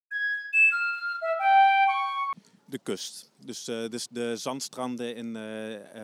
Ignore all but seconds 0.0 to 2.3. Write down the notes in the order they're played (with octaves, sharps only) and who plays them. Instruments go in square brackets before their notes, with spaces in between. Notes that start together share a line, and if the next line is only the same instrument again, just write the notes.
[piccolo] G#6
E7
F6
E5
G5
C#6